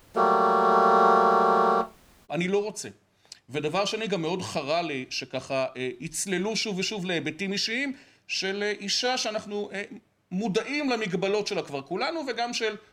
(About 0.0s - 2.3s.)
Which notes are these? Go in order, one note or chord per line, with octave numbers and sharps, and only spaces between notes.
F#3 G3 A3 A#3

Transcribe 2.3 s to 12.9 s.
אני לא רוצה. ודבר שני, גם מאוד חרה לי שככה אה, יצללו שוב ושוב להיבטים אישיים של אה, אישה שאנחנו אה, מודעים למגבלות שלה כבר כולנו, וגם של